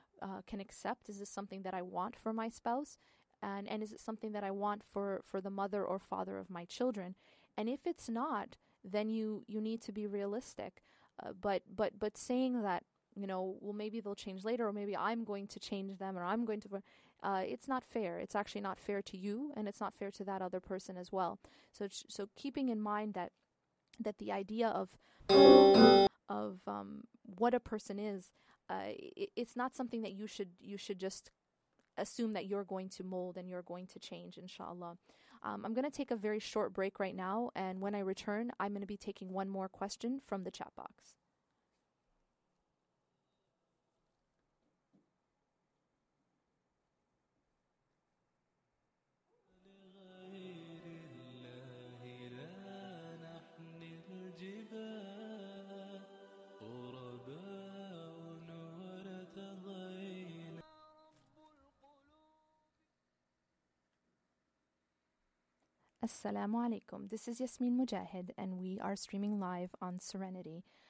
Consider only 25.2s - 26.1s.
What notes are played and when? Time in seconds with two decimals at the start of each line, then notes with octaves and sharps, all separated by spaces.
25.30 G3 C#4
25.44 C4 D4
25.74 G3 A3 B3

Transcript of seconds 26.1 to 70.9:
of um, what a person is, uh, it, it's not something that you should you should just assume that you're going to mold and you're going to change, inshallah. Um, I'm going to take a very short break right now, and when I return, I'm going to be taking one more question from the chat box. Assalamu alaikum. This is Yasmin Mogahed, and we are streaming live on Serenity.